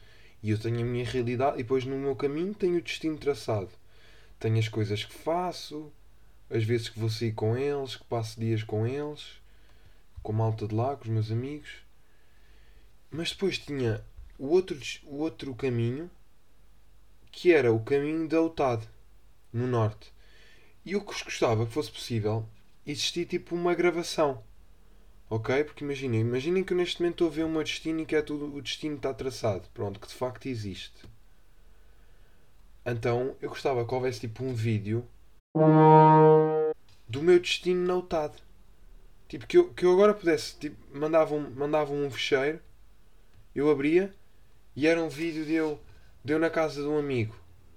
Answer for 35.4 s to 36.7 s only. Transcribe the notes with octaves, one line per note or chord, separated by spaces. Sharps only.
D#3